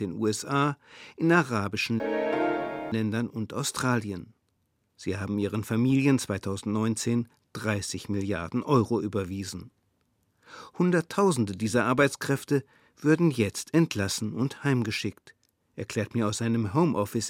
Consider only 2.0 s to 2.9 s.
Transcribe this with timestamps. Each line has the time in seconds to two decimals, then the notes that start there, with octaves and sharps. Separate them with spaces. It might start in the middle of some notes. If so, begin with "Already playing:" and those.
Already playing: A3 C#4 D#4 A#4 C#5
2.32 F4